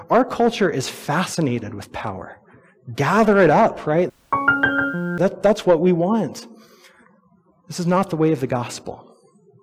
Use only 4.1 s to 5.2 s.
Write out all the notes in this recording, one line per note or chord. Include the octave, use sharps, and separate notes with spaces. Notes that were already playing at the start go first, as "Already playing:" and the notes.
C#4 C#6
F6
G6
G6
F3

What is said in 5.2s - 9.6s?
That, that's what we want. This is not the way of the gospel.